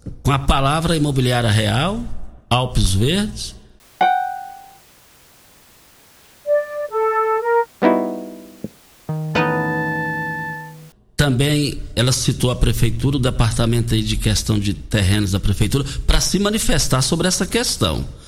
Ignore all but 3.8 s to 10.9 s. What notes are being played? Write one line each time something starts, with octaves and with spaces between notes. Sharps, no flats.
F#5 G5
D5
A4
A#4
G3 B3 D#4 E4 F#4
D#3
A1 E2 B3 D#4 D#5 A5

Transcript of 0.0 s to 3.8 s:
Com a palavra imobiliária real, Alpes Verdes,